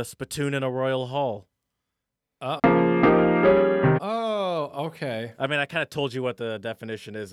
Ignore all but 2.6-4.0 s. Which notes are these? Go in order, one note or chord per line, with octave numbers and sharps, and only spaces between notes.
C#3 F3 A#3
F3 A#3 D#4 G4 A#4
G3 C#4 G#4 C#5
C3 D#3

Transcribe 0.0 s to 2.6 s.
spittoon in a royal hall. Uh,